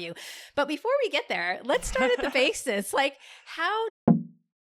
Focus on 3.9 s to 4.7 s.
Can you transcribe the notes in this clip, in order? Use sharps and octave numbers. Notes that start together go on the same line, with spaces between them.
E3 F#3 G#3 A#3 C#4 D#4